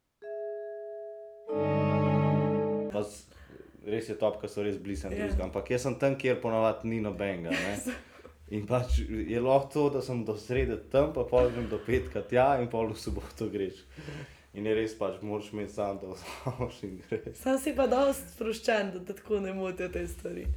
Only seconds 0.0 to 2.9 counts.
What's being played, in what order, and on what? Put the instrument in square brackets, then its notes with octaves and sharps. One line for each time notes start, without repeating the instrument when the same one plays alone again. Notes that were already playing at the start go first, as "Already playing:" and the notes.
[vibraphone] G#4 E5
[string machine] G2 D3 D#5 [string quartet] G#3 C#4 [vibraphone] D#4 D5 [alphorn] A4